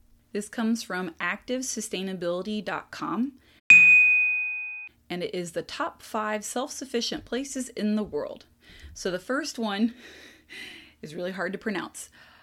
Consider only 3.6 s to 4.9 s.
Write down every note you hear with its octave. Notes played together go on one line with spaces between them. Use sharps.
D#7